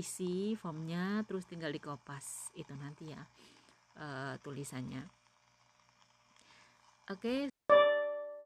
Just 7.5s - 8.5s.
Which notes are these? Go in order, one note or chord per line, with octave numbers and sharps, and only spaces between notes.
D5